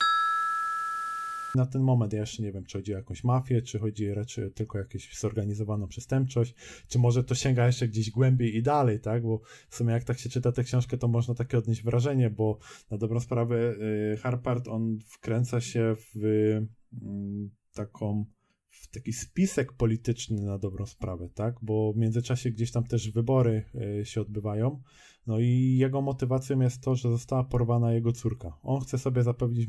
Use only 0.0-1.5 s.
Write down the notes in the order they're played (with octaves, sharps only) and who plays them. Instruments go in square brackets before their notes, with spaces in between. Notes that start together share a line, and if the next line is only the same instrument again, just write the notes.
[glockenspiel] E6 G#6